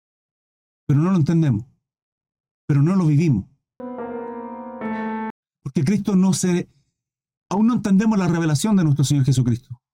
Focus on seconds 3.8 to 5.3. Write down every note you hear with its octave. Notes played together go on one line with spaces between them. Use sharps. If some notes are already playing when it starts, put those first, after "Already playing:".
Already playing: B3 C4
A#3
A3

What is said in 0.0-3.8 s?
Pero no lo entendemos. Pero no lo vivimos.